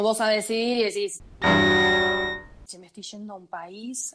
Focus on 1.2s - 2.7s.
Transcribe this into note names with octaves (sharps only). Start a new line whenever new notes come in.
E2 G2 F#3 G3 F#4 A#6